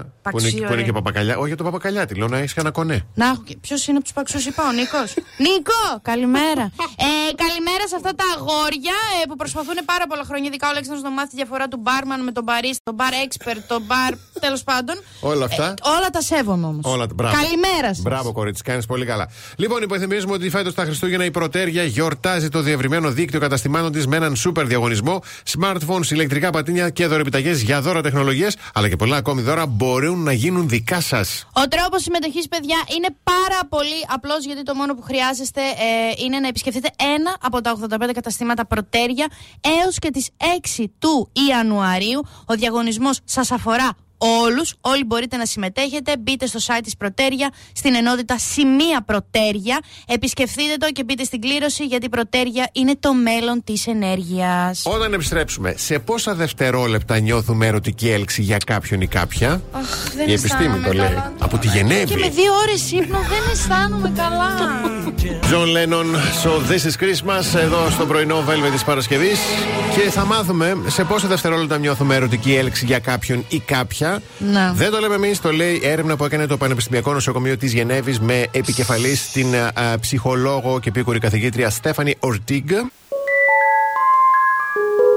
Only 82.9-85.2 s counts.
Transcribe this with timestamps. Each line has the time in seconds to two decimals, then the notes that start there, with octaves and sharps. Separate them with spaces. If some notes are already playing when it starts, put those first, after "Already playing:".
83.12 C#5
83.27 B6
83.48 A5
83.61 G#6
83.96 C6
84.14 C6
84.34 G#6
84.60 D6
84.76 G#4
84.99 B4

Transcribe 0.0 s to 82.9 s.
που, Παξί, είναι, που είναι ωραία. και παπακαλιά. Όχι για το παπακαλιάτη, λέω να έχεις κανένα κονέ. Να έχω και. Ποιος είναι από τους Παξούς, είπα, ο Νίκος; Νίκο, καλημέρα. ε, καλημέρα σε αυτά τα αγόρια ε, που προσπαθούν πάρα πολλά χρόνια. Ειδικά ο Αλέξανδρος να μάθει τη διαφορά του μπάρμαν με τον μπαρίστα, τον bar expert, τον bar. τέλος πάντων. Όλα αυτά. Ε, όλα τα σέβομαι όμως. Όλα, μπράβο. Καλημέρα σας. Μπράβο, κορίτσι, κάνεις πολύ καλά. Λοιπόν, υποθυμίζουμε ότι φέτος τα Χριστούγεννα η Πρωτέρια γιορτάζει το διευρυμένο δίκτυο καταστημάτων της με έναν σούπερ διαγωνισμό. Smartphones, ηλεκτρικά πατίνια και δωρεπιταγές για δώρα τεχνολογίας, αλλά και πολλά ακόμη δώρα μπορούν να γίνουν δικά σας. Ο τρόπος συμμετοχής, παιδιά, είναι πάρα πολύ απλός γιατί το μόνο που χρειάζεστε ε, είναι να επισκεφτείτε ένα από τα 85 καταστήματα προτέρια έως και τις 6 του Ιανουαρίου. Ο διαγωνισμός σας αφορά όλους. Όλοι μπορείτε να συμμετέχετε. Μπείτε στο site της Προτέρια, στην ενότητα Σημεία Προτέρια. Επισκεφτείτε το και μπείτε στην κλήρωση γιατί η Προτέρια είναι το μέλλον της ενέργειας. Όταν επιστρέψουμε, σε πόσα δευτερόλεπτα νιώθουμε ερωτική έλξη για κάποιον ή κάποια; η επιστήμη το λέει. Από τη Και με Γενέβη. δύο ώρες ύπνο δεν αισθάνομαι καλά. John Lennon, so this is Christmas, εδώ στο πρωινό Velvet της Παρασκευής. Και θα μάθουμε σε πόσα δευτερόλεπτα νιώθουμε ερωτική έλξη για κάποιον ή κάποια. Να. Δεν το λέμε εμείς, το λέει έρευνα που έκανε το Πανεπιστημιακό Νοσοκομείο της Γενέβης με επικεφαλής την α, α, ψυχολόγο και επίκουρη καθηγήτρια Στέφανη Ορτίγκ